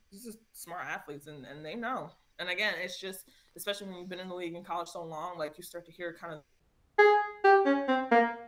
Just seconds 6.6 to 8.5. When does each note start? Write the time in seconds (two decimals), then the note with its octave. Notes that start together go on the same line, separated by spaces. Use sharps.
6.99 G#4
7.44 G4
7.66 C#4
7.88 C4
8.11 A#3